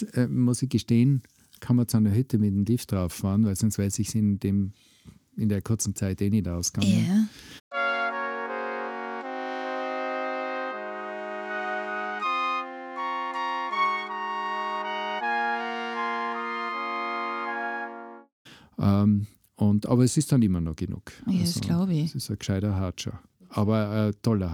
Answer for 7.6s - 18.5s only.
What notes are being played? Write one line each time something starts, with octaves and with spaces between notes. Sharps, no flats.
A#3 C#4 F#4 C#5 F5
A#4 C#5
G#4 C5
C4 D#4 F#4
C5 D#5
G#3 D#4 F#4
D#5 F#5
D#5 F#5
C4 F4 C6 D#6
A#5 C#6
A#5 C#6
G#3 D#4 F#4 A#5 C#6
A#5 C#6
F#5 A#5
A#3 F4 F5 G#5
F#5 A#5
G#5 C6
C6 D#6
A#3 C#4 F4
F5 G#5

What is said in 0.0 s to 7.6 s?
äh, muss ich gestehen, kann man zu einer Hütte mit dem Lift drauf fahren, weil sonst weiß ich in, dem, in der kurzen Zeit eh nicht ausgegangen.